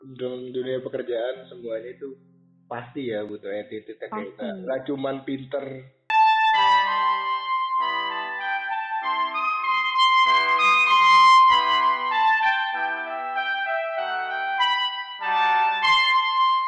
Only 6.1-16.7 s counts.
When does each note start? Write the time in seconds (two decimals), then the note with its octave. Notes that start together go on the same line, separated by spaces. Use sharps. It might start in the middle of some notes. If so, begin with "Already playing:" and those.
Already playing: A5
6.53 G3 D#4 G4 B5
6.85 C6
7.78 G3 B3 E4 G4 B5
8.08 A5
8.39 G5
8.70 A5
9.01 C4 E4 G4 C6
9.32 D#6
9.63 C6
9.94 C6
10.25 B3 E4 G4 C6
10.57 D#6
10.87 C6
11.49 B3 E4 G4 B5
11.80 C6
12.12 A5
12.42 G5
12.73 B3 E4 G4 G5
13.04 E5
13.36 G5
13.67 E5
13.97 A3 D#4 F#4 F#5
14.28 G5
14.59 B5
15.21 G3 D#4 F#4 A5
15.83 C6
16.14 C6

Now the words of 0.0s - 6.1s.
dunia pekerjaan semuanya itu pasti ya butuh attitude kayak nggak cuman pinter